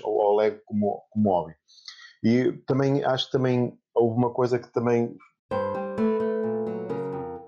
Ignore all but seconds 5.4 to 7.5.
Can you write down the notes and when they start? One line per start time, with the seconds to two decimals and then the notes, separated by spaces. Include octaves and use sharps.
5.51 G2 C5
5.75 G3
5.98 A3 B4
6.20 A3
6.43 A#2
6.67 F#3
6.89 C#3 A#4
7.12 F2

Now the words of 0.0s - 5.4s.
ao ao Lego como, como hobby. E também acho que também houve uma coisa que também